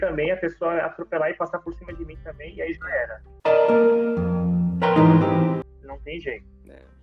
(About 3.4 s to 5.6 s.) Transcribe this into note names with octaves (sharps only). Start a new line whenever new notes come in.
A#4 D5 D#5 A5 A#5
A#3 A#4
F2
A#4 B4 C#5 G5 A#5 C6
G#2 E3 G#3 B3 D#4
C4 G4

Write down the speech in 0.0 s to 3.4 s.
também, a pessoa atropelar e passar por cima de mim também, e aí já era.